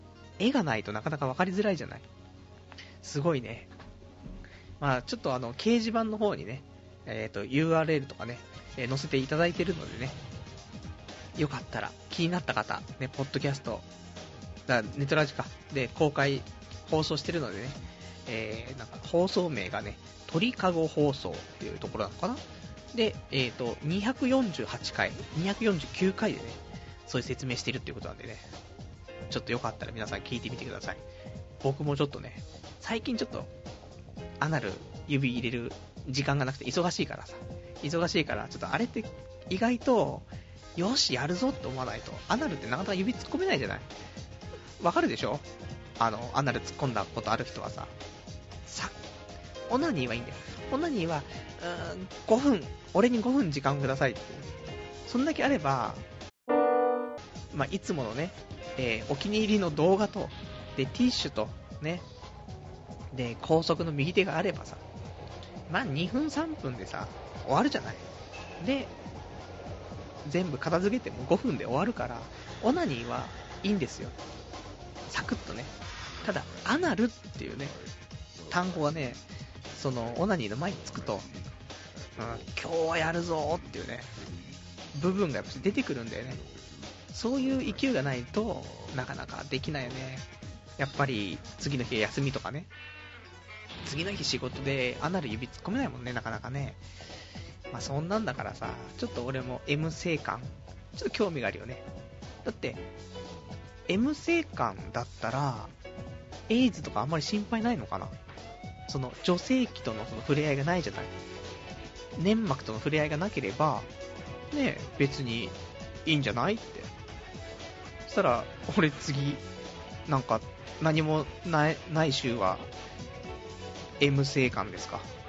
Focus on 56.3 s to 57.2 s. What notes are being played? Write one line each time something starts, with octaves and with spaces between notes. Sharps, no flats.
B3 D4 A#4